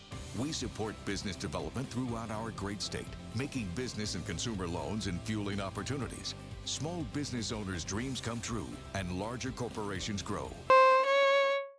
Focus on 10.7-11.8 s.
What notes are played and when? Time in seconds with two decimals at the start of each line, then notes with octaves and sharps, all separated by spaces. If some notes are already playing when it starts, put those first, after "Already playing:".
Already playing: C5
11.06 C#5